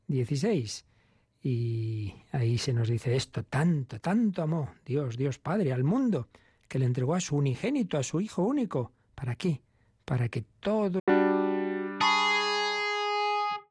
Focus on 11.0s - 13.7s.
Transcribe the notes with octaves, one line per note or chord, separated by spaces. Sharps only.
G3 D4 F#4
G#4 A5 B5 C#6